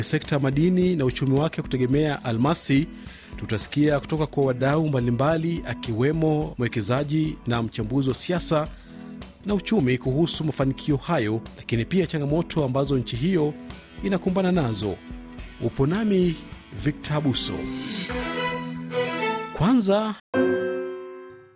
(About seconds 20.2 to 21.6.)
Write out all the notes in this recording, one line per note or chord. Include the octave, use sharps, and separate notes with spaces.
F#3 C4 C5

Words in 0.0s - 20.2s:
sekta ya madini na uchumi wake kutegemea almasi, tutasikia kutoka kwa wadau mbalimbali akiwemo mwekezaji na mchambuzi wa siasa na uchumi kuhusu mafanikio hayo, lakini pia changamoto ambazo nchi hiyo inakumbana nazo. Upo nami Victor Abuso. Kwanza